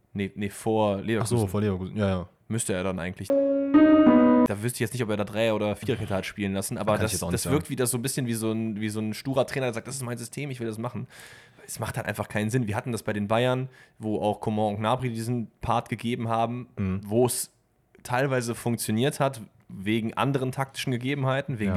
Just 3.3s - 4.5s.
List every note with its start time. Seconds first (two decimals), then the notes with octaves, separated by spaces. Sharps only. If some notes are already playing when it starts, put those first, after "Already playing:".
Already playing: C#4
3.74 D#4
4.06 B3